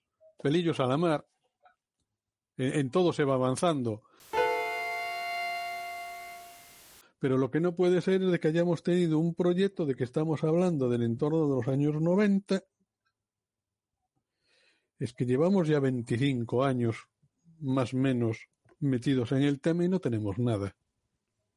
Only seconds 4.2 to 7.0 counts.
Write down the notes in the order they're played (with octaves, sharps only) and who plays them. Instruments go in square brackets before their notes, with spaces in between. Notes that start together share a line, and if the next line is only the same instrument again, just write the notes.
[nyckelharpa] F#4 F5 [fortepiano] A4 B4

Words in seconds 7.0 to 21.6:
Pero lo que no puede ser es que hayamos tenido un proyecto de que estamos hablando del entorno de los años 90. Es que llevamos ya 25 años más o menos metidos en el tema y no tenemos nada.